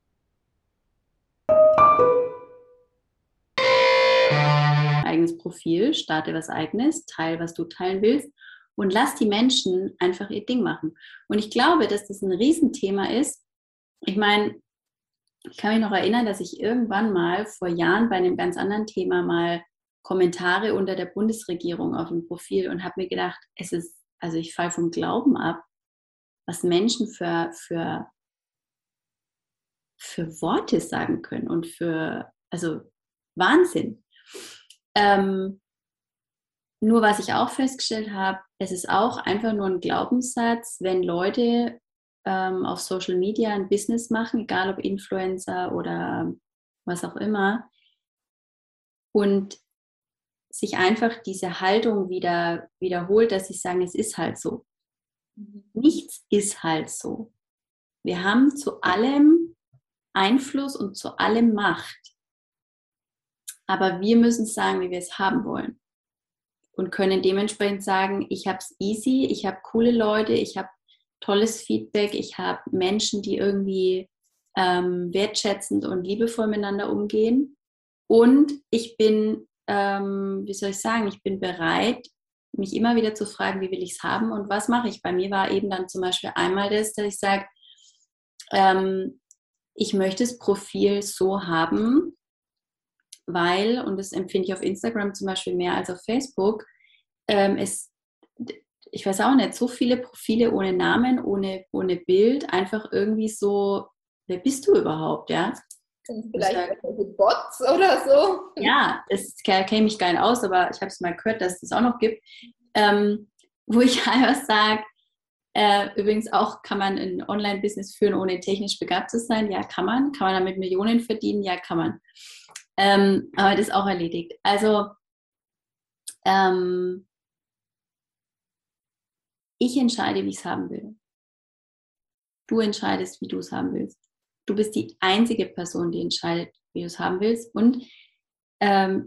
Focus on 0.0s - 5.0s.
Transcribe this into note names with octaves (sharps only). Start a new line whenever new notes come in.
D#5
D6
B4
A#4 C5
D3